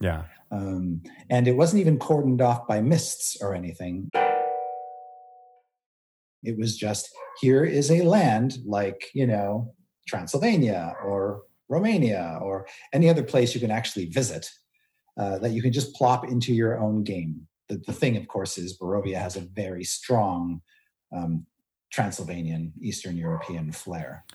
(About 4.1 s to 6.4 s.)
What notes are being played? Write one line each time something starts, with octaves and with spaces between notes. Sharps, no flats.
A#4 B4 D5 F#5 G5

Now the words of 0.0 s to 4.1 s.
Yeah. Um, and it wasn't even cordoned off by mists or anything.